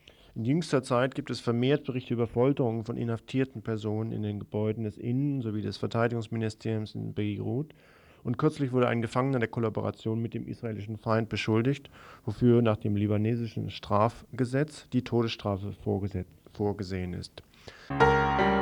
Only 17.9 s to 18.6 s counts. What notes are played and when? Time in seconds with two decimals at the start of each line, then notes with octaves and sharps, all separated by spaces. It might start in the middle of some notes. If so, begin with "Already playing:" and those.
Already playing: C#2 C#3
18.00 C#2 A#4
18.39 G3